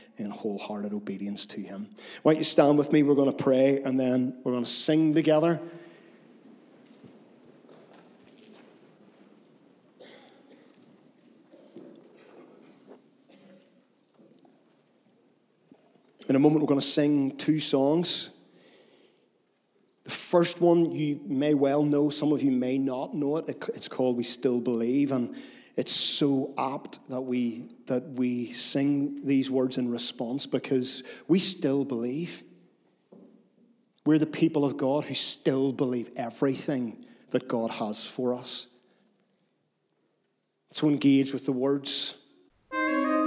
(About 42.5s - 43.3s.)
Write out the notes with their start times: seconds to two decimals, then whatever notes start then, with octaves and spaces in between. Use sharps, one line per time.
42.72 D#4 C5
42.88 C4 C#5
43.04 D#4 D#5